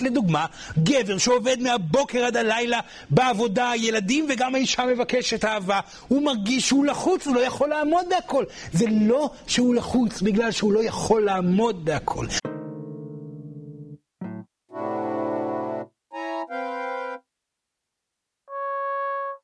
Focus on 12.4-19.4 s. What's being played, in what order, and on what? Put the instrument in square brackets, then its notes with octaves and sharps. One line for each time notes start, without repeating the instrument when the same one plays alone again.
[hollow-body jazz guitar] C#2 D3 D#3 A3 C5 C6
A2 F#3
[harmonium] A2 C3 D4 E4 F#4
E4 C#5 G#5 A#5
C4 B4 F5 G5
[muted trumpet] C#5